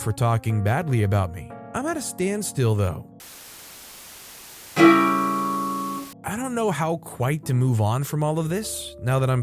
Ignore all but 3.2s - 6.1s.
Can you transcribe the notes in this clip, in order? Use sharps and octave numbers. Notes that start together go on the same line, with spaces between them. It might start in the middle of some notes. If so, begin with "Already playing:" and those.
C#3 G3 C#4 E4 A#4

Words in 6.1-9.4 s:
I don't know how quite to move on from all of this now that I'm